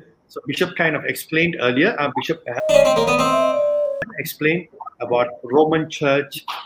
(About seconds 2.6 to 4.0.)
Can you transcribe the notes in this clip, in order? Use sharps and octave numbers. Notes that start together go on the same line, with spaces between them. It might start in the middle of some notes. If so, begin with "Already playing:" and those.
Already playing: D#5
D4
C#4
C4
A#3 C#5
B3 D5
C4 D#5
E5
D#5
D5
C#5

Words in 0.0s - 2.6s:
So Bishop kind of explained earlier. Uh, Bishop